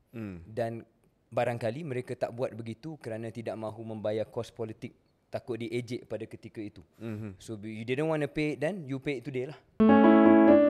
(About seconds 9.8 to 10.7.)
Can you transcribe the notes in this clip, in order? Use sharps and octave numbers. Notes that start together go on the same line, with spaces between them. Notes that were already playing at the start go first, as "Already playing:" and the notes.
Already playing: A3
C#4
E4
E4
D4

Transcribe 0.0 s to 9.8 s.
Hmm. Dan barangkali mereka tak buat begitu kerana tidak mahu membayar kos politik takut diejek pada ketika itu. Mm-hmm. So you didn't want to pay it then you pay it today lah.